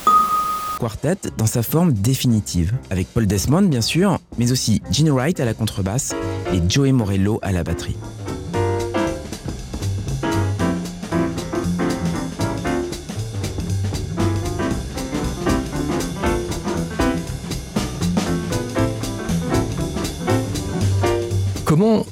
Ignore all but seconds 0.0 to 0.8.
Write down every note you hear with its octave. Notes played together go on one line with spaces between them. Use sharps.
D#6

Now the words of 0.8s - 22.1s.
Quartet dans sa forme définitive, avec Paul Desmond bien sûr, mais aussi Gene Wright à la contrebasse et Joey Morello à la batterie. Comment